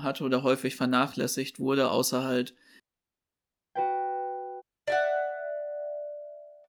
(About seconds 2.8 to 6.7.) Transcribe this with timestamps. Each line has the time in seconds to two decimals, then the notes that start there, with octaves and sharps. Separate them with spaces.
3.75 F#4 B4 G5
4.87 D5 E5 F#5